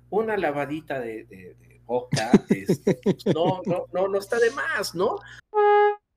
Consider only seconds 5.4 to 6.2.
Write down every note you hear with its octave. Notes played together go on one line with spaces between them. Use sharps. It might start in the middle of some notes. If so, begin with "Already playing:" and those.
G#4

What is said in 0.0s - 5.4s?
Una lavadita de, boca, este, no, no, no, no está de más, ¿no?